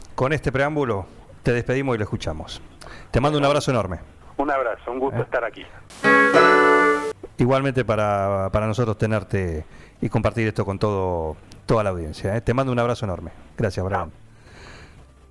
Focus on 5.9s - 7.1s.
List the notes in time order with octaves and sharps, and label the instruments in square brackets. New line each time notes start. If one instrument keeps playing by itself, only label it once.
[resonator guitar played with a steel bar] G#3 [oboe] C#4 [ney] B4
[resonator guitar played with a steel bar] F#3 B4 E5 [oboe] D4 [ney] A4